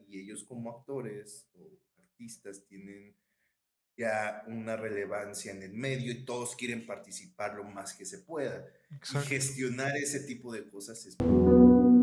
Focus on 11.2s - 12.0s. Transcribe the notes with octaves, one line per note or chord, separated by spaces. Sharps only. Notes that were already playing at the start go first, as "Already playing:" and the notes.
Already playing: E2
F#3
B3
B3
B3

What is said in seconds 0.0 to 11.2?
y ellos como actores o artistas tienen ya una relevancia en el medio y todos quieren participar lo más que se pueda. Y gestionar ese tipo de cosas es